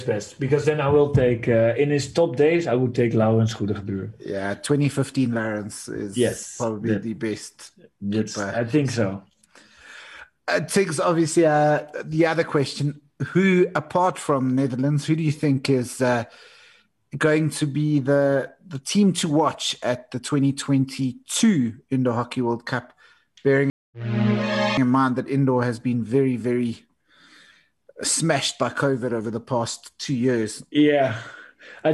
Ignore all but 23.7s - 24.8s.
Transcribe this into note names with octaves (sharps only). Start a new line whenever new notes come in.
A#2 G#3
C#5 D#5 G#5 A5 C6